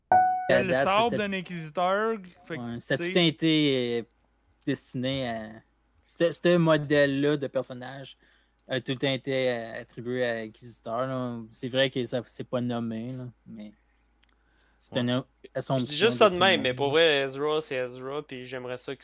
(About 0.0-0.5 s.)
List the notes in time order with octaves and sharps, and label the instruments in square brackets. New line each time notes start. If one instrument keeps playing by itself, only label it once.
[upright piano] F#5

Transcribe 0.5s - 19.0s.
a à le date, sable d'un inquisiteur. fait que, ouais, ça a tout été euh, destiné à. Ce modèle-là de personnage a tout le temps été euh, attribué à l'inquisiteur. C'est vrai que ça c'est pas nommé, là, mais c'est Ouais. dis juste ça de même, mais pour vrai, Ezra, c'est Ezra, puis j'aimerais ça qu'il